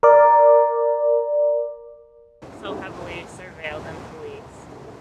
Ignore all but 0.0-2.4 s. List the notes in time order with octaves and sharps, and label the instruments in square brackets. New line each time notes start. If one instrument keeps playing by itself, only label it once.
[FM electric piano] A#4 D5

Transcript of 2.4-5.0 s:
so heavily surveilled and